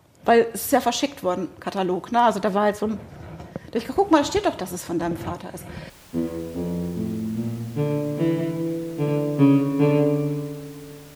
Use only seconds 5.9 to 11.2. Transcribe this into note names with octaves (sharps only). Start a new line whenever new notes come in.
E2
F2
A2
A#2
D3
E3
D3
C#3
D3